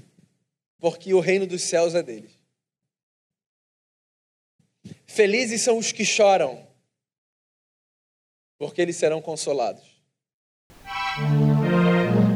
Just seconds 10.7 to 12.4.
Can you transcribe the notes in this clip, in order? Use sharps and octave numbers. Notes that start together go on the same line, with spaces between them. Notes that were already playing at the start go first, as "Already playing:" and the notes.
G5 B5 C#6 E6
D3 A3
F3 F4 A#4 C5 D#5
A#2 F#3 G#3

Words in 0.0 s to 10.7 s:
porque o reino dos céus é deles. Felizes são os que choram, porque eles serão consolados.